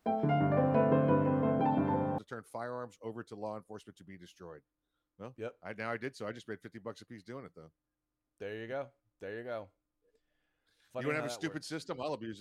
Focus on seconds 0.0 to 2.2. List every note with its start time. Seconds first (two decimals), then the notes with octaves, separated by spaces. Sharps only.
0.06 A3 G5
0.23 D3
0.29 F5
0.40 G2
0.52 D5
0.57 C4
0.74 A3 B4
0.91 D3 C5
1.08 G2 B4
1.25 C4 B4
1.43 A3 C5
1.59 D3 G5
1.65 A5
1.77 G2
1.88 A5
1.93 C4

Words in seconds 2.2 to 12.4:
to turn firearms over to law enforcement to be destroyed. Well, Yep. I now I did so. I just made fifty bucks a piece doing it though. There you go. There you go. Funny you want to have a stupid works. system? I'll abuse